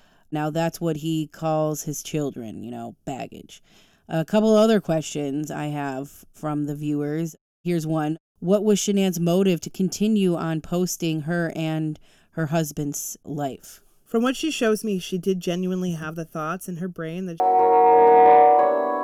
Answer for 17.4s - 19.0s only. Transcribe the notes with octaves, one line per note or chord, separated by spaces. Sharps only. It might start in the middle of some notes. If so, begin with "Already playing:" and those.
Already playing: F#3 A#3 C#4 E4 F#4 E5
A#4 C#5
A#3 D4 A#4 C#5
F#5
E5
B4 D5
G3 B3 D4 C#5 E5